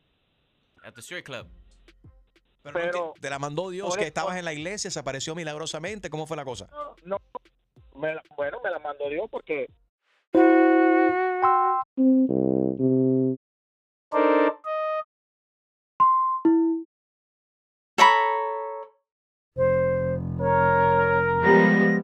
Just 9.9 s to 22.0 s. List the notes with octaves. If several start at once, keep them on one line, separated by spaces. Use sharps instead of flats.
E4 F#4 C5
G5 C6 E6
C4
C2
C3
D4 D#4 A4 A#4 C5 D5
D#5
C6
E4
A4 C#5 A#5 B5
F1 C5
A#4 C#5
F3 G3 G#3 B3 A#6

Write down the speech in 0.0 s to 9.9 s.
At the street club. Pero, Pero- no te, te la mandó Dios, que eso- estabas en la iglesia, se apareció milagrosamente. ¿Cómo fue la cosa? No, me la- bueno, me la mandó Dios porque